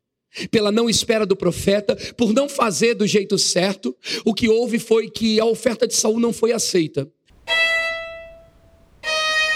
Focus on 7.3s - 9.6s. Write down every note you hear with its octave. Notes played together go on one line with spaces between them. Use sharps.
E5
D#5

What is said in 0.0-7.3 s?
Pela não espera do profeta, por não fazer do jeito certo, o que houve foi que a oferta de Saul não foi aceita.